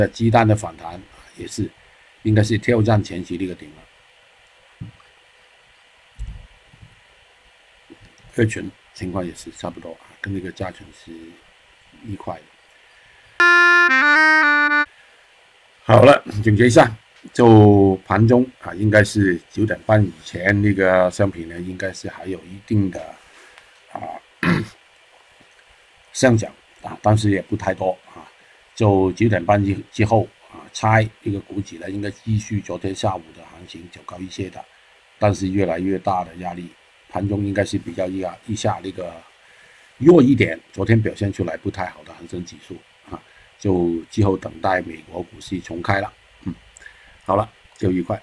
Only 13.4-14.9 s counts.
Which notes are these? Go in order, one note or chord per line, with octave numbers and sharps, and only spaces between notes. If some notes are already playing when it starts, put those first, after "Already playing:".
Already playing: F4
C4
D4
D#4
D4
D4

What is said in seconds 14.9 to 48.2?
好了，总结一下，就盘中啊，应该是九点半以前那个商品呢，应该是还有一定的啊上涨啊，但是也不太多啊。就九点半之之后啊，猜这个股指呢，应该继续昨天下午的行情走高一些的，但是越来越大的压力，盘中应该是比较压一下那个弱一点，昨天表现出来不太好的恒生指数啊。就之后等待美国股市重开了，嗯，好了，就愉快。